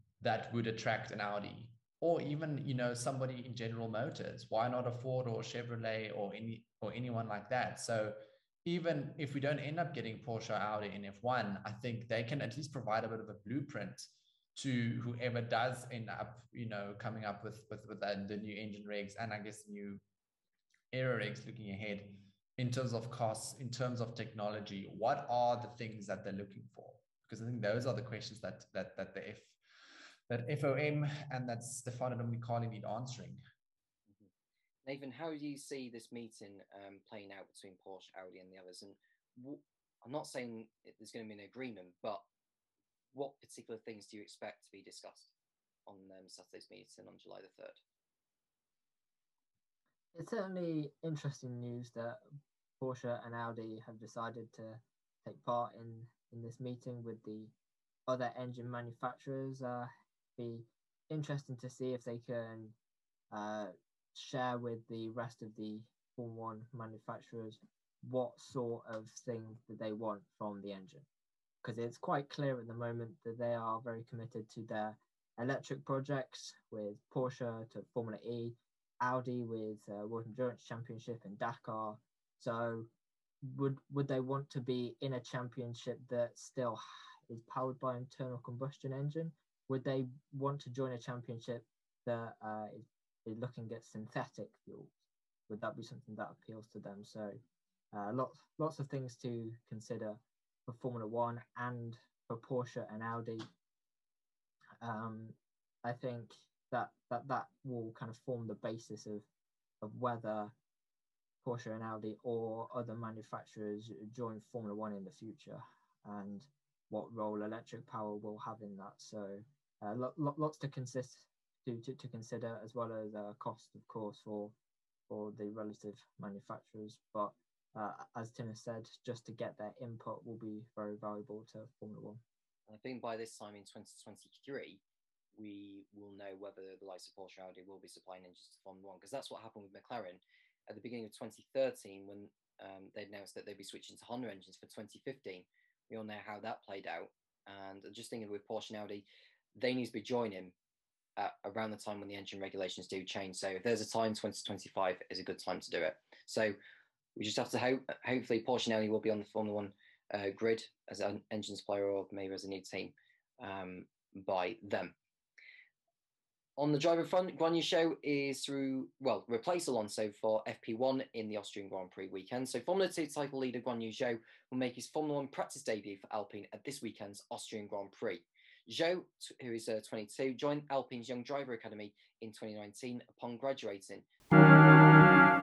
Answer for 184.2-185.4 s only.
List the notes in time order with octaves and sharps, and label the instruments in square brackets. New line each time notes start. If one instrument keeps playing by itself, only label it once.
[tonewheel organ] D#3 F#3 [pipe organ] C#4 D4 F5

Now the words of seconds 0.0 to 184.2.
that would attract an Audi or even you know somebody in General Motors? Why not a Ford or Chevrolet or any or anyone like that? So even if we don't end up getting Porsche Audi in F1, I think they can at least provide a bit of a blueprint to whoever does end up, you know, coming up with with with the, the new engine regs and I guess new regs looking ahead in terms of costs, in terms of technology. What are the things that they're looking for? Because I think those are the questions that that that the F that FOM and that Stefano Domenicali need answering. Mm-hmm. Nathan, how do you see this meeting um, playing out between Porsche, Audi, and the others? And w- I'm not saying there's going to be an agreement, but what particular things do you expect to be discussed on um, Saturday's meeting on July the 3rd? It's certainly interesting news that Porsche and Audi have decided to take part in, in this meeting with the other engine manufacturers. Uh, be interesting to see if they can uh, share with the rest of the Formula One manufacturers what sort of thing that they want from the engine because it's quite clear at the moment that they are very committed to their electric projects with Porsche to Formula E, Audi with uh, World Endurance Championship and Dakar. So would would they want to be in a championship that still is powered by internal combustion engine? Would they want to join a championship that uh, is, is looking at synthetic fuels? Would that be something that appeals to them? So uh, lots lots of things to consider for Formula One and for Porsche and Audi. Um, I think that, that that will kind of form the basis of of whether Porsche and Audi or other manufacturers join Formula One in the future and what role electric power will have in that. So uh, lo- lo- lots to consist to, to, to, consider as well as uh, cost, of course, for for the relative manufacturers. But uh, as Tim has said, just to get their input will be very valuable to Formula One. I think by this time in 2023, we will know whether the likes of Porsche Audi will be supplying engines to Formula One, because that's what happened with McLaren at the beginning of 2013 when um, they announced that they'd be switching to Honda engines for 2015. We all know how that played out. And just thinking with Porsche and Audi, they need to be joining at around the time when the engine regulations do change. So if there's a time, 2025 is a good time to do it. So we just have to hope, hopefully Porsche Audi will be on the Formula One uh, grid as an engine supplier or maybe as a new team um, by them. On the driver front, Guan Yu Zhou is through, well, replace Alonso for FP1 in the Austrian Grand Prix weekend. So Formula 2 title leader Guan Yu Zhou will make his Formula 1 practice debut for Alpine at this weekend's Austrian Grand Prix. Zhou, who is uh, 22, joined Alpine's Young Driver Academy in 2019 upon graduating